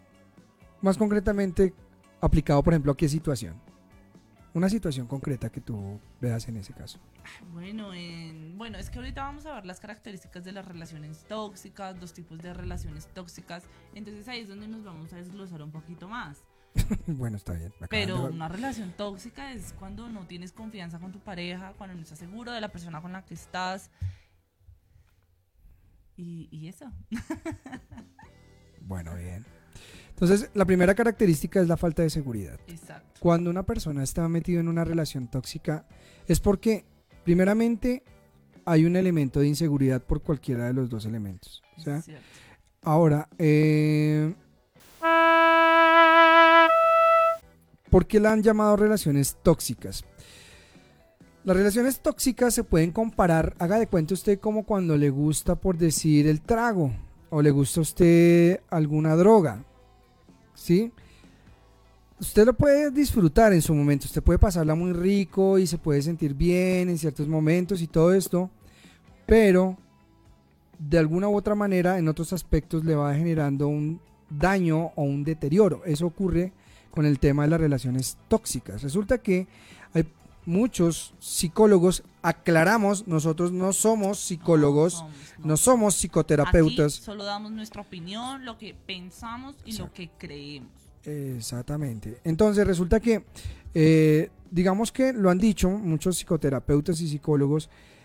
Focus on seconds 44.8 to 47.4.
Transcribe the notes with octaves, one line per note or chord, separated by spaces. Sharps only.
E4
E5